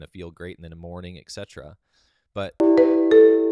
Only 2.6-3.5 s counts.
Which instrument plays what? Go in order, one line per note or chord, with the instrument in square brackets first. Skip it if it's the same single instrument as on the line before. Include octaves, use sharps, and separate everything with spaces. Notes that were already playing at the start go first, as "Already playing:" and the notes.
Already playing: [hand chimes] E4 G4 D5
[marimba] B4
A4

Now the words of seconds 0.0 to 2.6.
to feel great in the morning, etc. But